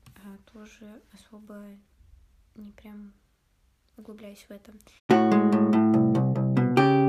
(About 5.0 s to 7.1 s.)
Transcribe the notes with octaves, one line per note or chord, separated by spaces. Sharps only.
A2 F#4
G#3
A2
A2
C2
C2
C2
B2
C#3 G4